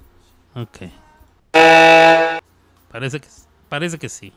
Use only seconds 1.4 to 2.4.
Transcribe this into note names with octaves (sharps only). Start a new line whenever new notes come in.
E3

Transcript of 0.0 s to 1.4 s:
Ok.